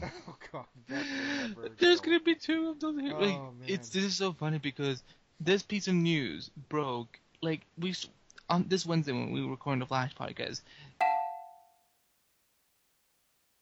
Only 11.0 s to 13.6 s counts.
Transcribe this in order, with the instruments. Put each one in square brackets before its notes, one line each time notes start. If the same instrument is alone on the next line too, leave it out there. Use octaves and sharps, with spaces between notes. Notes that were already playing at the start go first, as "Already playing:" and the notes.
[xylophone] F5 F#5 A5 E7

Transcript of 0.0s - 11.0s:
oh god, that will never There's go. gonna be two of them. Here. Oh, like, man. it's this is so funny because this piece of news broke like we on this Wednesday when we were recording the Flash podcast.